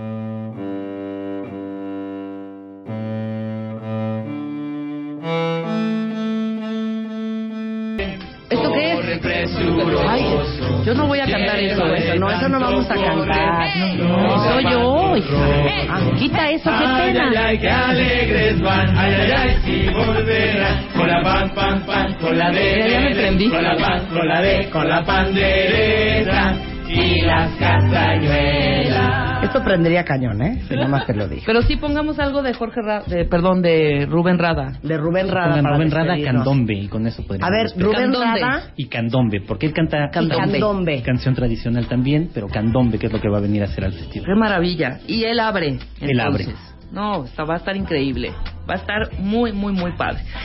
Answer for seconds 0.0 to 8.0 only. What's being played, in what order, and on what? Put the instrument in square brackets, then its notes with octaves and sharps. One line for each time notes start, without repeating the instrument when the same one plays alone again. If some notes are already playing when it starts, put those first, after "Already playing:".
Already playing: [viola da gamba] A2
G2
G2
A2
A2
D3
E3
A3
A3
A3
A3
A3